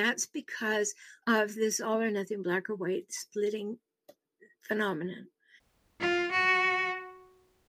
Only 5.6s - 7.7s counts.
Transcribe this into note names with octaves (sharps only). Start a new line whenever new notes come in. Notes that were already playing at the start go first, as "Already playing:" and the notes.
F4
F#4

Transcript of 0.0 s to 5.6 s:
that's because of this all or nothing black or white splitting phenomenon.